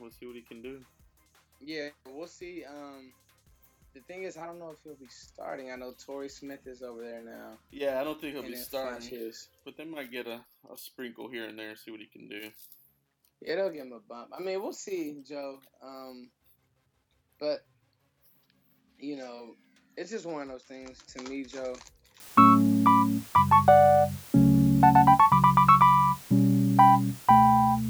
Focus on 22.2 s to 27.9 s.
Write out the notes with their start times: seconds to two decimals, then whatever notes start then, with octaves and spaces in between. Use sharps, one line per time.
22.37 A2 F#3 A3 C#4 C#6 E6
22.86 B5 D6
23.35 F#2 C#3 G3 B5 D6
23.51 A5 C#6
23.68 D5 F#5
24.34 D2 C#3 F#3 A3 C#4
24.83 F#5 A5
24.95 F#5 A5
25.07 G5 B5
25.20 A5 C#6
25.32 C#2 C#3 F#3 B5 D6
25.44 B5 D6
25.57 B5 D6
25.69 C#6 E6
25.81 B5 D6
26.31 B2 G3 C#4
26.79 G5 B5
27.28 C#2 B2 A3 G5 B5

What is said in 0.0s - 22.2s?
We'll see what he can do. Yeah, we'll see. Um, the thing is, I don't know if he'll be starting. I know Torrey Smith is over there now. Yeah, I don't think he'll be starting. But they might get a, a sprinkle here and there and see what he can do. Yeah, they'll give him a bump. I mean, we'll see, Joe. Um, but you know, it's just one of those things to me, Joe,